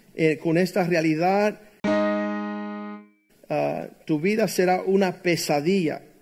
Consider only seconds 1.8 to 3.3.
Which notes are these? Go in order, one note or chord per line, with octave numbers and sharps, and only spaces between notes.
G#3 D#4